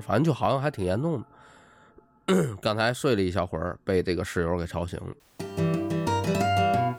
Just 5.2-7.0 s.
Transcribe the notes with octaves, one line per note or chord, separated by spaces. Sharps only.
G2 G4
E3 G3
G2
E3 G3
G2 A#4
E3 G3 B4
E5
G2 F5
E3 G3
B2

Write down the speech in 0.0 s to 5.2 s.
反正就好像还挺严重的。刚才睡了一小会儿，被这个室友给吵醒了。